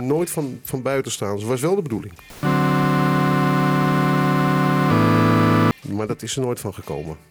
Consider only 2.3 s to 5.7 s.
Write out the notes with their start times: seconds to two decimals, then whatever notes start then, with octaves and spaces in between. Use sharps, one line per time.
2.43 D3 F#3 C4
4.90 A2 E3 B3 D4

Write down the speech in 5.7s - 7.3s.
Maar dat is er nooit van gekomen.